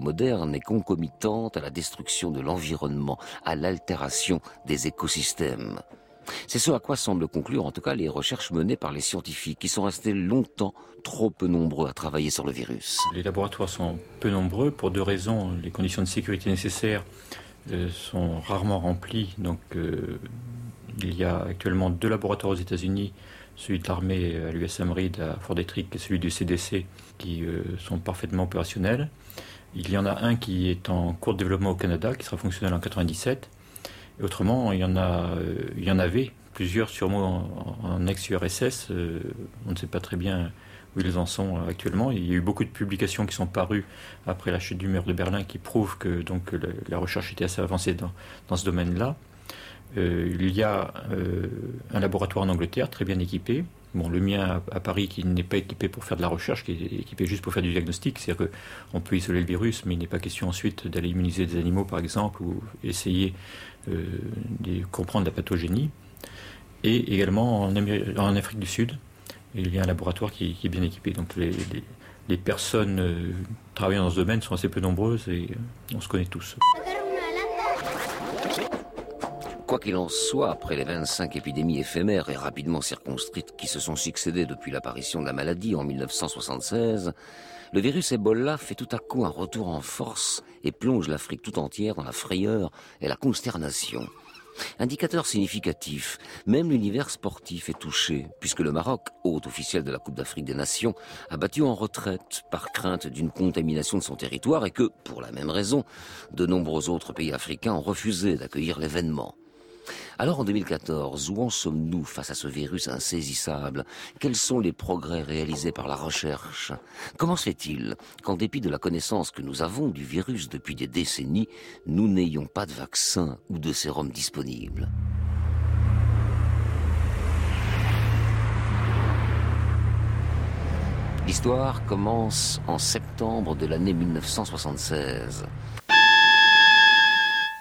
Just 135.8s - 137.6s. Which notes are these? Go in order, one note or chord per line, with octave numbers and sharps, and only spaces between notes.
A5 G#6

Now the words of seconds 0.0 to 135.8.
modernes est concomitante à la destruction de l'environnement, à l'altération des écosystèmes. C'est ce à quoi semblent conclure en tout cas les recherches menées par les scientifiques qui sont restés longtemps trop peu nombreux à travailler sur le virus. Les laboratoires sont peu nombreux pour deux raisons. Les conditions de sécurité nécessaires euh, sont rarement remplies. Donc euh, il y a actuellement deux laboratoires aux États-Unis celui de l'armée à l'USM Reed à Fort Detrick et celui du CDC qui euh, sont parfaitement opérationnels. Il y en a un qui est en cours de développement au Canada, qui sera fonctionnel en 97. Et autrement, il y en a, euh, il y en avait plusieurs sûrement en, ex-URSS. Euh, on ne sait pas très bien où ils en sont actuellement. Il y a eu beaucoup de publications qui sont parues après la chute du mur de Berlin qui prouvent que donc la, recherche était assez avancée dans, dans ce domaine-là. Euh, il y a euh, un laboratoire en Angleterre très bien équipé. Bon, le mien à, Paris qui n'est pas équipé pour faire de la recherche, qui est équipé juste pour faire du diagnostic, c'est-à-dire qu'on peut isoler le virus, mais il n'est pas question ensuite d'aller immuniser des animaux, par exemple, ou essayer euh, de comprendre la pathogénie. et également en, Afrique du Sud. Il y a un laboratoire qui, est bien équipé. Donc les, personnes euh, travaillant dans ce domaine sont assez peu nombreuses et euh, on se connaît tous. Quoi qu'il en soit, après les 25 épidémies éphémères et rapidement circonscrites qui se sont succédées depuis l'apparition de la maladie en 1976, le virus Ebola fait tout à coup un retour en force et plonge l'Afrique tout entière dans la frayeur et la consternation. Indicateur significatif, même l'univers sportif est touché, puisque le Maroc, hôte officiel de la Coupe d'Afrique des Nations, a battu en retraite par crainte d'une contamination de son territoire et que, pour la même raison, de nombreux autres pays africains ont refusé d'accueillir l'événement. Alors en 2014, où en sommes-nous face à ce virus insaisissable? Quels sont les progrès réalisés par la recherche? Comment se fait-il qu'en dépit de la connaissance que nous avons du virus depuis des décennies, nous n'ayons pas de vaccin ou de sérum disponible? L'histoire commence en septembre de l'année 1976.